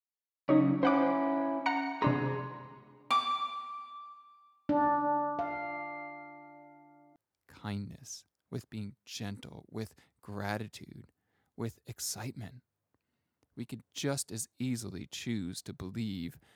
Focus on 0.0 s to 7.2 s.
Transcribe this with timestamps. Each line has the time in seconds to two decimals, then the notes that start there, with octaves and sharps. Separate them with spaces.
0.49 C#3 F#3 D#4 C#5
0.83 C#4 E4 C5 F#5 D6
1.66 F#5 A#5 C#7
2.02 C3 D4 G#4 A#5 C6
3.11 D6
4.69 D4
5.39 F5